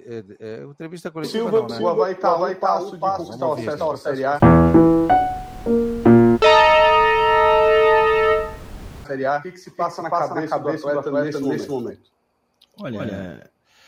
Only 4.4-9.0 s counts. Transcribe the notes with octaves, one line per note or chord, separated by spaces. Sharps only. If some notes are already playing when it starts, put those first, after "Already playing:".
E2
E3
F#5
A#3
A#2
A4 D#5 A#5